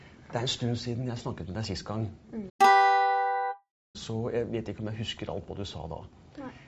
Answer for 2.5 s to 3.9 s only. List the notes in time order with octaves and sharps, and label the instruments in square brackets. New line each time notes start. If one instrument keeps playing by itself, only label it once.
[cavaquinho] G4 B4